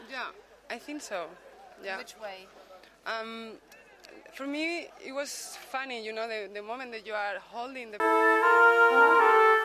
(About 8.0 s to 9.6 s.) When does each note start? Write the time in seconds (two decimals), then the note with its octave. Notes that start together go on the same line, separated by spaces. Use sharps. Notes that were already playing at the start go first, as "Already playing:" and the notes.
Already playing: E4 A4
8.42 F4 A#4
8.91 C4
8.99 D4
9.05 E4
9.12 F4
9.19 G4 A4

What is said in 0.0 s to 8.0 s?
Yeah, I think so. Yeah. Which way? Um, for me, it was funny, you know, the, the moment that you are holding the